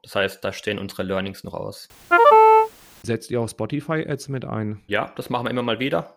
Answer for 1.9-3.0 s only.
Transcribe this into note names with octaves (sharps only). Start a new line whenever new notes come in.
F4
A#4
D5
A4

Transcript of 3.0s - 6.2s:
Setzt ihr auch Spotify-Ads mit ein? Ja, das machen wir immer mal wieder.